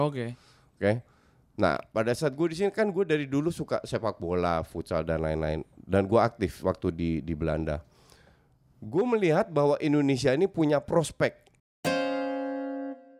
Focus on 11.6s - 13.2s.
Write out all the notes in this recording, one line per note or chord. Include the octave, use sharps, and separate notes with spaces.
C#4 C5 D#5 F5